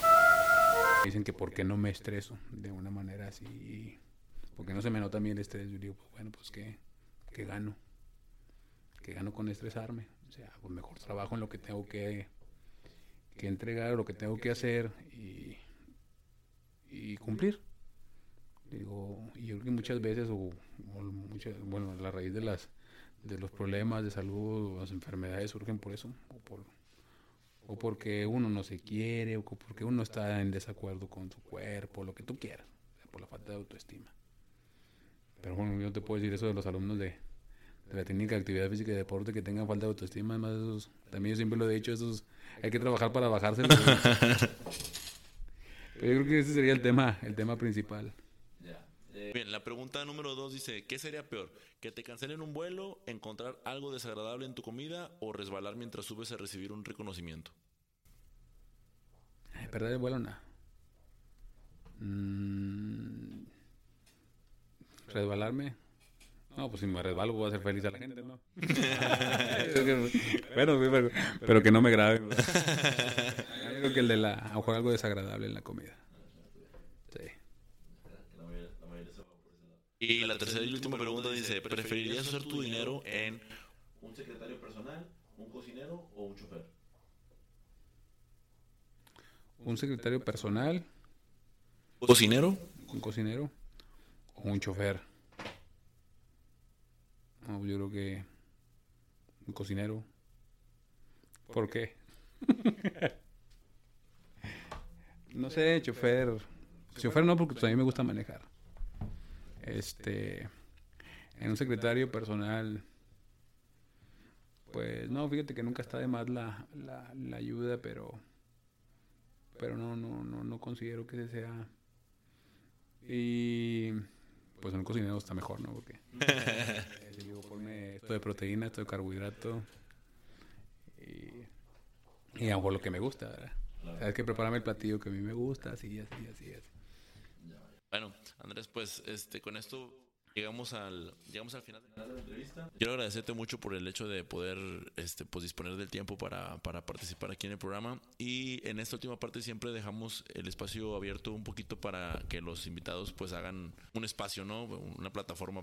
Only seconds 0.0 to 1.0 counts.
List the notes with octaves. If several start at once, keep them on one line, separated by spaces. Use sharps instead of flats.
E5
F5
E5
F5
E5
A#4
C5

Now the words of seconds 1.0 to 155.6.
dicen que por qué no me estreso de una manera así, porque no se me nota a el estrés. Yo digo, pues bueno, pues que, que gano, que gano con estresarme, o sea, pues mejor trabajo en lo que tengo que que entregar, lo que tengo que hacer y, y cumplir. Digo, y yo creo que muchas veces, o, muchas, bueno, la raíz de las de los problemas de salud, las enfermedades surgen por eso, o por o porque uno no se quiere, o porque uno está en desacuerdo con su cuerpo, lo que tú quieras, por la falta de autoestima. Pero bueno, yo te puedo decir eso de los alumnos de, de la técnica de actividad física y deporte que tengan falta de autoestima, además esos, también yo siempre lo he dicho, esos hay que trabajar para bajárselo. Pero yo creo que ese sería el tema, el tema principal. Bien, la pregunta número dos dice, ¿qué sería peor? ¿Que te cancelen un vuelo, encontrar algo desagradable en tu comida o resbalar mientras subes a recibir un reconocimiento? perder el vuelo, no. Mm, resbalarme. No, pues si me resbalo voy a hacer feliz a la gente, ¿no? bueno, pero, que no me grabe. Yo creo que el de la, a lo algo desagradable en la comida. Sí. Y la tercera y última pregunta dice, ¿preferirías usar tu dinero en un secretario personal, un cocinero o un chofer? Un secretario personal. ¿Cocinero? Un cocinero o un chofer. No, yo creo que un cocinero. ¿Por qué? no sé, chofer. Chofer no, porque pues, a mí me gusta manejar. Este. En un secretario personal. Pues no, fíjate que nunca está de más la, la, la ayuda, pero. Pero no, no, no, no considero que ese sea. Y pues en un cocinero está mejor, ¿no? Porque eh, digo, ponme esto de proteína, esto de carbohidrato y, y a lo mejor lo que me gusta, ¿verdad? Sabes que prepararme el platillo que a mí me gusta, así, así, así, así. Bueno, Andrés, pues este con esto Llegamos al, llegamos al final de la entrevista. Quiero agradecerte mucho por el hecho de poder este, pues, disponer del tiempo para, para, participar aquí en el programa. Y en esta última parte siempre dejamos el espacio abierto un poquito para que los invitados pues hagan un espacio, ¿no? Una plataforma